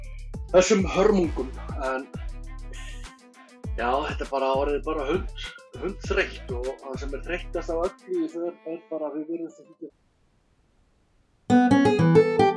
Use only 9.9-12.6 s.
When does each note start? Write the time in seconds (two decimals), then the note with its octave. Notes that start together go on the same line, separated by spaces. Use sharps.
11.50 B3
11.71 C#4
11.85 G#4
11.99 E3
12.15 A4
12.39 G4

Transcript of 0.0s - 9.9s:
þessum hörmungum. En já, þetta bara orðið bara hund hundþreytt og það sem er þreyttast af öllu þau er bara að við verðum ekki